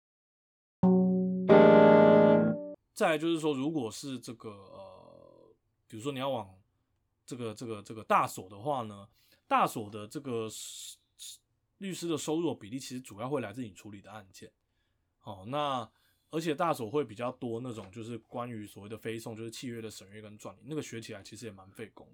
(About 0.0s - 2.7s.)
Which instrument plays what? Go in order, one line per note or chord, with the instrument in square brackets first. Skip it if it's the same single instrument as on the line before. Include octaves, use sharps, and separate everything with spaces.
[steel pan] F#3
[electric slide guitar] E2 A2 A#3 [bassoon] G#3 [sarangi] D4 [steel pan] G4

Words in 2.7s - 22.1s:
再来就是说，如果是这个呃，比如说你要往这个这个这个大所的话呢，大所的这个律师的收入比例，其实主要会来自你处理的案件。哦，那而且大所会比较多那种，就是关于所谓的非送，就是契约的审阅跟撰拟，那个学起来其实也蛮费工。